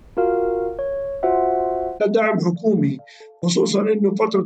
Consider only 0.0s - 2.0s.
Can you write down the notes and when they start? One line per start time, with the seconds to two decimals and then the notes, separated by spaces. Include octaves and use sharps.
0.17 F4 F#4 A#4 F5
0.79 C#5
1.23 F4 F#4 C5 E5 F#5